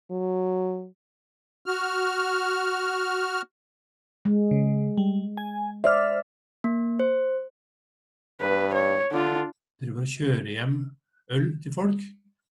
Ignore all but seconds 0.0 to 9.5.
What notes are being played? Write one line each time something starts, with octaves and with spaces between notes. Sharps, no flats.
F#3
F#4 F6
G#3
C#3
G3
G#5
C5 D5 E5 F6
A#3
C5
G2 B4
C#5
D3 D4 F4